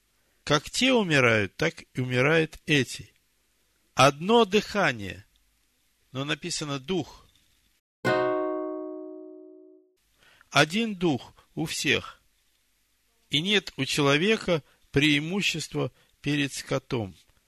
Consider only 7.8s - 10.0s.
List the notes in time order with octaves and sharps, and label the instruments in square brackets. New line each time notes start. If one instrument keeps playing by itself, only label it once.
[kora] D#4 F#4 C5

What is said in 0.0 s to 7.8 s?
Как те умирают, так и умирают эти. Одно дыхание, но написано дух.